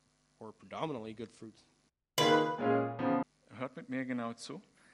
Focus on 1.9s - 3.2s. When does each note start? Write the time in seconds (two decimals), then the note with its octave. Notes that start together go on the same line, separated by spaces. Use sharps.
2.18 D#3 A#3 F4 G#4 B4
2.58 A#2 G#3 C#4 F4 G#4
2.99 C#3 F3 B3